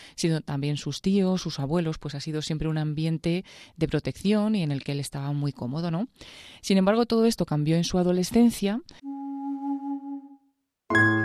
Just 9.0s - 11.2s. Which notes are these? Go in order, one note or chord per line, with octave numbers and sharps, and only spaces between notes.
C#4
A2 G#4 C6 G#6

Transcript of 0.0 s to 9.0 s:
sino también sus tíos, sus abuelos, pues ha sido siempre un ambiente de protección y en el que él estaba muy cómodo, ¿no? Sin embargo, todo esto cambió en su adolescencia